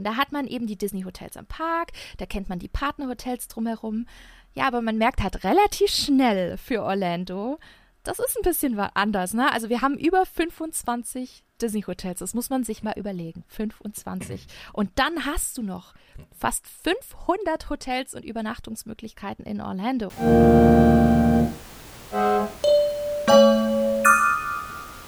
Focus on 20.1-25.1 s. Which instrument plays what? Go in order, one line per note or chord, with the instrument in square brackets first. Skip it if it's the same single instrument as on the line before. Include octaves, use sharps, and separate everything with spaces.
[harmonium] D2 A#2 D#3 F3 A#3 G5
G#3 G#4 C5 E5 F#5
[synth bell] D5
A3 C#5 E5 G#5 F#7
D6 D#6 F6 F#6 A6 D#7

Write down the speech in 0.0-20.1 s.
Da hat man eben die Disney-Hotels am Park, da kennt man die Partnerhotels drumherum. Ja, aber man merkt halt relativ schnell für Orlando, das ist ein bisschen anders, ne? Also wir haben über 25 Disney-Hotels. Das muss man sich mal überlegen. 25. Und dann hast du noch fast 500 Hotels und Übernachtungsmöglichkeiten in Orlando.